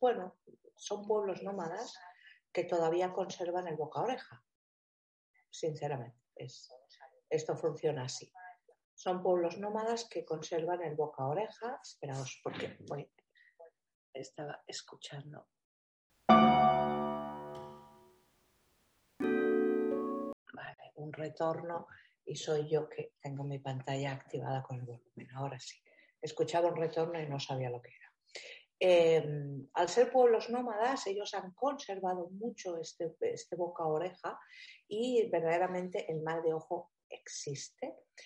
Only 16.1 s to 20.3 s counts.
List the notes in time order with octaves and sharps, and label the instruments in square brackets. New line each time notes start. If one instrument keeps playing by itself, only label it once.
[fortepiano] D2 F#5 D6
[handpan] A#3 D4 [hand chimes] C4 F#4 A4
[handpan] C#5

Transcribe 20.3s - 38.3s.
un retorno y soy yo que tengo mi pantalla activada con el volumen. Ahora sí, escuchaba un retorno y no sabía lo que era. Em, al ser pueblos nómadas, ellos han conservado mucho este, este boca oreja y verdaderamente el mal de ojo existe.